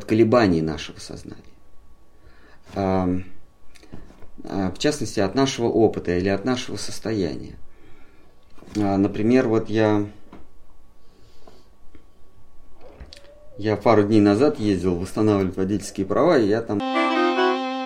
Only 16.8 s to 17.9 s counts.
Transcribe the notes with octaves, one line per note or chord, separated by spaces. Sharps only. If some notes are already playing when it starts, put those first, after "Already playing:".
Already playing: C4
D4 E4
E4
D#4 F4
E4 F#4